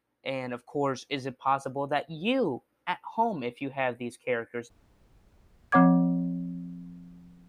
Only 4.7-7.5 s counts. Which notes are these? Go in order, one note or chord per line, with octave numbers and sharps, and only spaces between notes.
F3 C4 C#5 F#5 D6 G#6